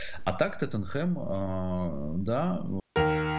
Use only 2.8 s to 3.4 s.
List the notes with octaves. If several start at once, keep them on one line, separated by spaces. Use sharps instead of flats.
D#2 A#4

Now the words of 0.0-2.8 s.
А так Тоттенхэм, э, да,